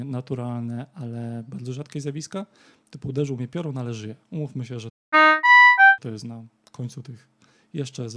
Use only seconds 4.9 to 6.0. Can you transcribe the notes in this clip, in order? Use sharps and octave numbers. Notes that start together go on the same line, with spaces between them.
D#4
B5
G5